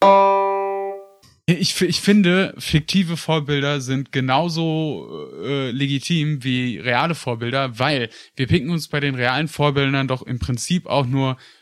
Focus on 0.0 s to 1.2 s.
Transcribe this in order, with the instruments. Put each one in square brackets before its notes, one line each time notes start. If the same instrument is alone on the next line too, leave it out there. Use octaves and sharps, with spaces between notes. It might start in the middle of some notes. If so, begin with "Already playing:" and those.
[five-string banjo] G3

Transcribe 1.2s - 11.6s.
Ich, ich finde, fiktive Vorbilder sind genauso äh, legitim wie reale Vorbilder, weil wir picken uns bei den realen Vorbildern doch im Prinzip auch nur